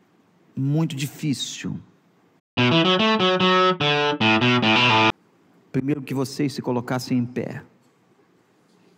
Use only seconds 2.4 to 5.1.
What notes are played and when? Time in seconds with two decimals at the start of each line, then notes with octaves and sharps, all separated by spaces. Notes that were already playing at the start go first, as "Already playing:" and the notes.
2.58 B2
2.71 E3
2.85 F#3
2.99 A3
3.20 F#3
3.40 F#3
3.81 D3
4.21 A2
4.41 B2
4.63 A2
4.75 B2
4.90 A2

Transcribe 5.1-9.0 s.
Primeiro que vocês se colocassem em pé.